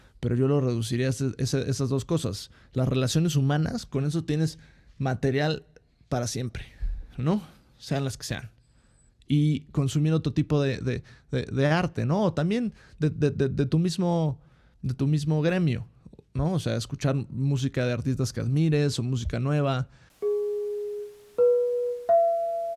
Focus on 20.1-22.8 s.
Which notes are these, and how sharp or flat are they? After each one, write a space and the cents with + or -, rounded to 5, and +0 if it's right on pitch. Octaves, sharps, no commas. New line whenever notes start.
G#4 -5
B4 -25
E5 +40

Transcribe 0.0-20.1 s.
pero yo lo reduciría a esas dos cosas. Las relaciones humanas, con eso tienes material para siempre, ¿no? Sean las que sean. Y consumir otro tipo de, arte, ¿no? O también de, tu mismo, de tu mismo gremio, ¿no? O sea, escuchar música de artistas que admires o música nueva.